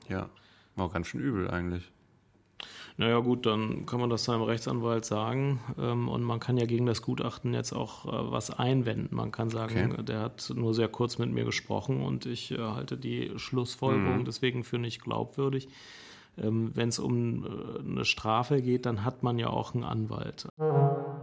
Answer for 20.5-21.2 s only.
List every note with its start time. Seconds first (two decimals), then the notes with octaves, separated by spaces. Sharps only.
20.60 D#3
20.71 C#3